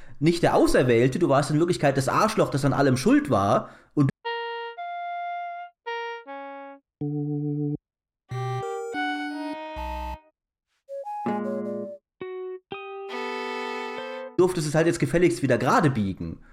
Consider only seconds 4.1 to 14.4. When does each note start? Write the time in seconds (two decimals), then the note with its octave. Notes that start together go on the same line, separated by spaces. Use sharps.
4.25 A#4
4.78 F5
5.87 A#4
6.27 C#4
7.01 D3
8.31 B2 G4
8.63 A#4
8.94 D4 F#5
9.33 D#4
9.76 B1 A5
10.89 C#5
11.05 G#5
11.26 A#2 G#3
11.45 C#5
11.65 D5
12.21 F#4
12.72 G4 D#6
13.09 B3 A4
13.98 C5